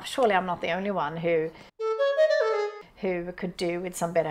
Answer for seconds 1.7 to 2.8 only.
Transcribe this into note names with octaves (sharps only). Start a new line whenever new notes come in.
A4
C#5
D#5
D5
A4
G#4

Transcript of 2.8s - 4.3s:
who could do with some better